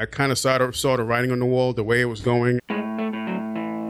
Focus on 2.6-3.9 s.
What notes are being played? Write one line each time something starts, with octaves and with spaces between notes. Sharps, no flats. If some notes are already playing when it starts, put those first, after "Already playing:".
A2 G#3
A3
A2
F#3
E3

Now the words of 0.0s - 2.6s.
I kind of saw, saw the writing on the wall, the way it was going